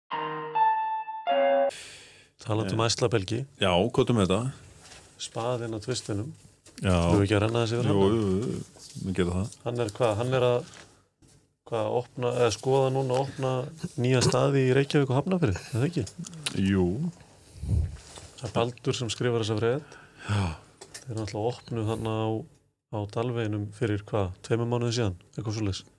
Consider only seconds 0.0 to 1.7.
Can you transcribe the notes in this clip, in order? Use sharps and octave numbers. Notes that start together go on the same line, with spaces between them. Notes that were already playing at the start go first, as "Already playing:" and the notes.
D#3 A#5 C6
A5
C4 C#5 F5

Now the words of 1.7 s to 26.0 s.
Talandi um æslabelgi. Já, hvað um þetta? Spaðinn á tvistinum. Já, Þú hefur ekki að renna þessi jú, fyrir jú, hann jú, við gerum það. Hann er hvað, hann er að hvað, opna, eða skoða núna að opna nýja staði í Reykjavík og Hafnafrið, er það ekki? Jú, Það er Baldur sem skrifar þessa frétt já, Þeir eru alltaf opnuð hann á, á Dalveginum fyrir hvað, tveimur mánuði síðan eitthvað svo leys